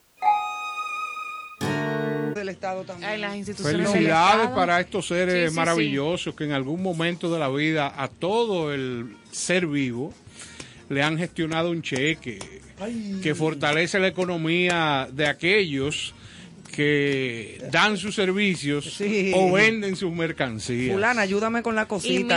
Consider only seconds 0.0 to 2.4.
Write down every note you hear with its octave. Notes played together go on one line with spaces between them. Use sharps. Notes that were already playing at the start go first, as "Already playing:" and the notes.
F#5 G#5 D#6
D3 A3 F#4 A#4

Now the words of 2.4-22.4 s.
del Estado también. en las instituciones del Felicidades Estado. para estos seres Sí, sí, sí. maravillosos que en algún momento de la vida a todo el ser vivo le han gestionado un cheque que fortalece la economía de aquellos que dan sus servicios Sí. o venden sus mercancías. Fulana, ayúdame con la Y cosita.